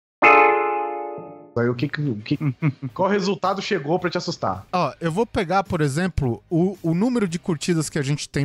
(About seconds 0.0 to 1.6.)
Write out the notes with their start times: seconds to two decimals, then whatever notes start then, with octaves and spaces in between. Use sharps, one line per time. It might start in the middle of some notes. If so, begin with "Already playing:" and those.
0.22 D4 F4 G#4 A4